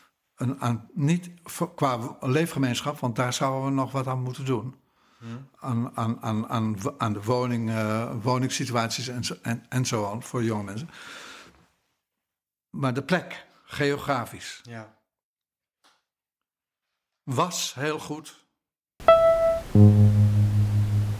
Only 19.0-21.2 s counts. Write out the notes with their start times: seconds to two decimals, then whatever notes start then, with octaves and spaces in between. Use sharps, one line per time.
19.08 E5
19.75 G#2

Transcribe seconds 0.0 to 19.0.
Een aan, niet voor- qua leefgemeenschap, want daar zouden we nog wat aan moeten doen. Aan, aan, aan, aan, w- aan de woning, eh, woningssituaties en zo, en, en zo aan voor jonge mensen. Maar de plek, geografisch, Ja. was heel goed,